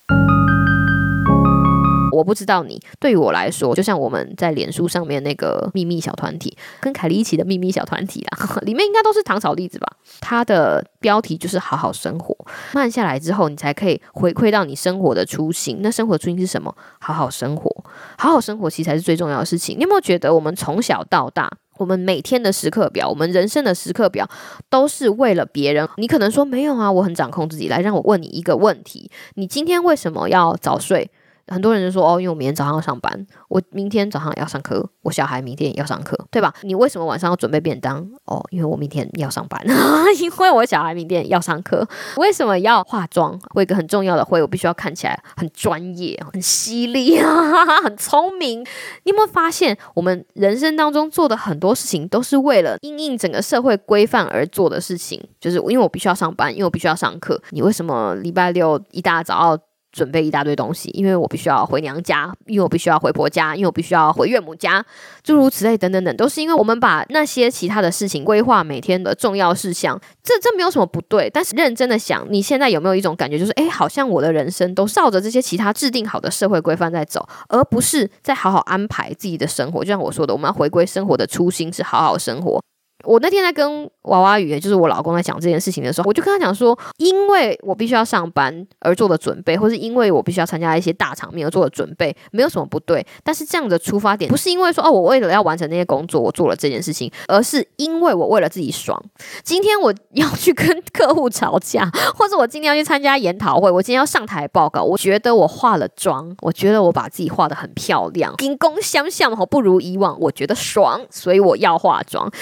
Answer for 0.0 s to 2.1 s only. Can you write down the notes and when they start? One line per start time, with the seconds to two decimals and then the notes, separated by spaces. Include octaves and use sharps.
0.09 A#1 G#2 D#3 G3 C#4 F6
0.29 D#6
0.48 G6
0.67 G6
0.88 G6
1.26 C#2 C#3 F3 G#3 C#4 C#6
1.45 D#6
1.65 C#6
1.84 D#6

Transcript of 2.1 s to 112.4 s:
我不知道你。对于我来说，就像我们在脸书上面那个秘密小团体，跟凯莉一起的秘密小团体啦， 里面应该都是糖炒栗子吧？它的标题就是好好生活。慢下来之后，你才可以回馈到你生活的初心。那生活初心是什么？好好生活，好好生活其实才是最重要的事情。你有没有觉得，我们从小到大？我们每天的时刻表，我们人生的时刻表，都是为了别人。你可能说没有啊，我很掌控自己。来，让我问你一个问题：你今天为什么要早睡？很多人就说哦，因为我明天早上要上班，我明天早上要上课，我小孩明天也要上课，对吧？你为什么晚上要准备便当？哦，因为我明天要上班，因为我小孩明天要上课。为什么要化妆？我一个很重要的会，我必须要看起来很专业、很犀利啊，很聪明。你有没有发现，我们人生当中做的很多事情，都是为了应应整个社会规范而做的事情？就是因为我必须要上班，因为我必须要上课。你为什么礼拜六一大早要？准备一大堆东西，因为我必须要回娘家，因为我必须要回婆家，因为我必须要回岳母家，诸如此类等等等，都是因为我们把那些其他的事情规划每天的重要事项，这这没有什么不对。但是认真的想，你现在有没有一种感觉，就是哎，好像我的人生都照着这些其他制定好的社会规范在走，而不是在好好安排自己的生活。就像我说的，我们要回归生活的初心，是好好生活。我那天在跟娃娃鱼，就是我老公在讲这件事情的时候，我就跟他讲说，因为我必须要上班而做的准备，或是因为我必须要参加一些大场面而做的准备，没有什么不对。但是这样的出发点不是因为说哦，我为了要完成那些工作，我做了这件事情，而是因为我为了自己爽。今天我要去跟客户吵架，或者我今天要去参加研讨会，我今天要上台报告，我觉得我化了妆，我觉得我把自己画的很漂亮，金光相向，好不如以往，我觉得爽，所以我要化妆。